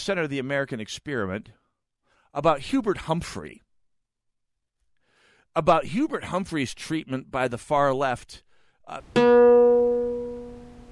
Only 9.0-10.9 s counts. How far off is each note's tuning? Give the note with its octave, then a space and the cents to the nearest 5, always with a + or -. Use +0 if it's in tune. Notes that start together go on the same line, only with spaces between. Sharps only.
B3 -35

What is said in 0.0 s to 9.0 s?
Center of the American Experiment about Hubert Humphrey. About Hubert Humphrey's treatment by the far left uh,